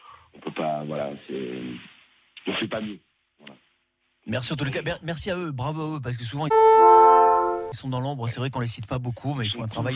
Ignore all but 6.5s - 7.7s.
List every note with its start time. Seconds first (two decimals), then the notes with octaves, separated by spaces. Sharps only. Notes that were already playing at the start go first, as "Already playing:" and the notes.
Already playing: A4
6.76 C4 F4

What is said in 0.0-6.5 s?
on peut pas, voilà, c'est, on fait pas mieux. Merci en tout cas, mer- merci à eux, bravo à eux, parce que souvent ils